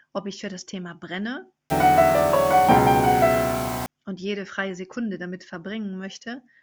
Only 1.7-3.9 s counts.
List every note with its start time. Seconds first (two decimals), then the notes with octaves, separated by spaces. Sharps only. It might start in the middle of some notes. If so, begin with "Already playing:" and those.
Already playing: E2 D3 F#3 E5 G5
1.80 F#5
1.98 E5
2.15 D5
2.33 C#5
2.51 F#5
2.68 C#2 B2 F#3 G5
2.87 G5
3.03 F#5
3.22 E5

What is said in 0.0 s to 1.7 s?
ob ich für das Thema brenne